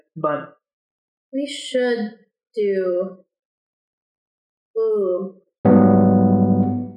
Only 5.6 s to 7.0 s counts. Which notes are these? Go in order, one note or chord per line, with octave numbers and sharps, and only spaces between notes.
G#2 F#3 G3 B3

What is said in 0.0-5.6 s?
but We should do. Ooh.